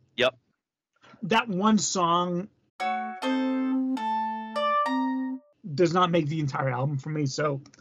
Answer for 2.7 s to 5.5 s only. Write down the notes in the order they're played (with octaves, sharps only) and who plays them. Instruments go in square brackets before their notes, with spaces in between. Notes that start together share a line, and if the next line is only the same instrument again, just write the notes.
[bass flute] A3 [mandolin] F#4 C#5 E6
[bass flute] C4 [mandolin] D#4 A4 C5
[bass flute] A3 [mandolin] A4
[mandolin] D5
[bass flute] C4 [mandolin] A#5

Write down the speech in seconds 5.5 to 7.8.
does not make the entire album for me, so